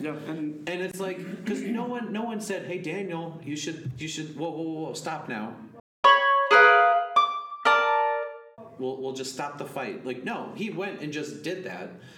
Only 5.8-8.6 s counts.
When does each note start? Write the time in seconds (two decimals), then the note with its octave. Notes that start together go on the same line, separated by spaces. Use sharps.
6.04 C#5 B5 C#6
6.51 G#4 A#4 B4 F5
7.16 D6
7.65 A#4 D5 A5